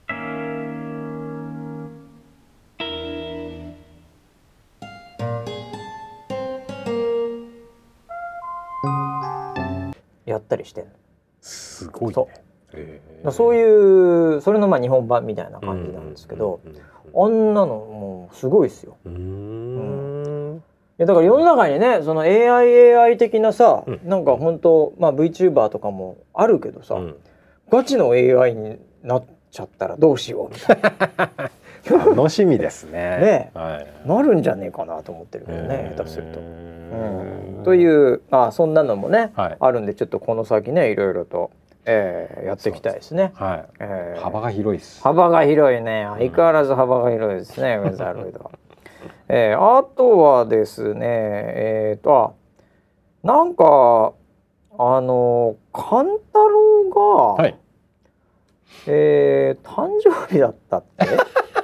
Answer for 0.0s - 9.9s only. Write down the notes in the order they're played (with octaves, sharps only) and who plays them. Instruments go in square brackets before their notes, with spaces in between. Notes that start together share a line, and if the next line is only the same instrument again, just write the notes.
[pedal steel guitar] D#3 A#3 C#4 E5
[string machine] E2 E3 D4 [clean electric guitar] E4 A#4
[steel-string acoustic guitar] F5
A#2
G#4
A5
C4
C#4
A#3
[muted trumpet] F5
C6
[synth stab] C#3 [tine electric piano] F#5 D#6
[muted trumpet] G4 [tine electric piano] F#5 G#5 A5
[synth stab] F#2 C3 A5 [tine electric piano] C#4 E5